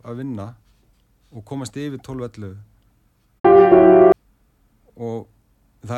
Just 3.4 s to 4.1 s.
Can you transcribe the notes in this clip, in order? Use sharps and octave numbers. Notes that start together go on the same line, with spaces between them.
F#3 F4 G4
F#3 E4 F#4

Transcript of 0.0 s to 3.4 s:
að vinna og komast yfir 12-11